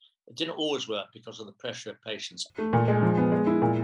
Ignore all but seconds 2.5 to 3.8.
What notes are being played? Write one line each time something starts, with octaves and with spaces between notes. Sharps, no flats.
A3
A#2
G#3
F3
B3
G#3
E4
A#2